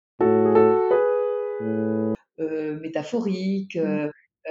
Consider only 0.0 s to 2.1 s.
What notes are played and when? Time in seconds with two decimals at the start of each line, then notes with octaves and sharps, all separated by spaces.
0.20 A2 F#4 A4
0.45 G#4
0.55 F#4 A4
0.91 G#4 B4
1.60 A2